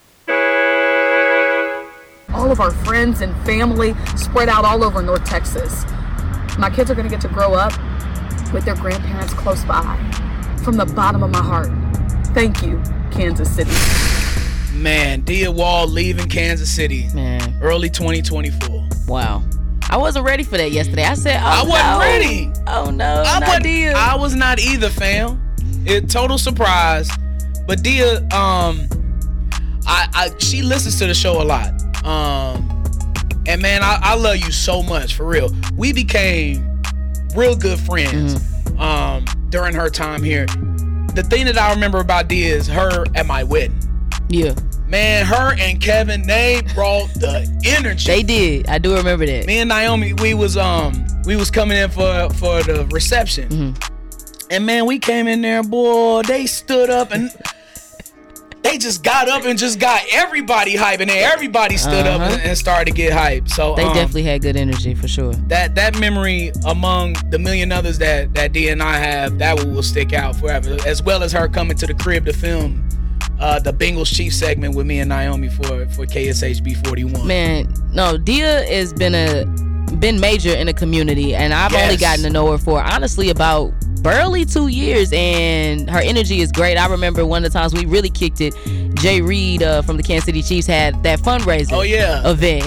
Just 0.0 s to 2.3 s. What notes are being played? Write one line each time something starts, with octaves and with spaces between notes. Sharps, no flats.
E4 G#4 B4 C#5